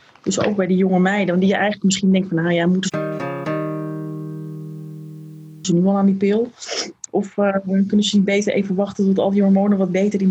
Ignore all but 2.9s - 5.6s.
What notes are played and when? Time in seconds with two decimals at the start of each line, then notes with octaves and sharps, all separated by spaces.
2.94 D#3 G3
3.20 C#3 F3
3.46 D#3 G3